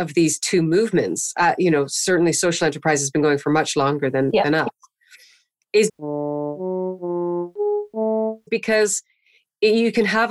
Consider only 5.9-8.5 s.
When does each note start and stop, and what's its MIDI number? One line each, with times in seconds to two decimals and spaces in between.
6.01 6.52 50
6.58 6.91 54
7.01 7.42 53
7.58 7.81 68
7.95 8.29 57